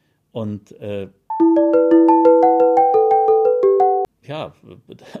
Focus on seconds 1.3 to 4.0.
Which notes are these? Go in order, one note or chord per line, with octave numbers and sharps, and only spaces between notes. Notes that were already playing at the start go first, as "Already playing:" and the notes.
Already playing: A5
E4
D5
B4
E4
A5
B4
F#5
B4
G5
A4
G5
A4
B4
G4
F#5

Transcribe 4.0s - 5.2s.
ja,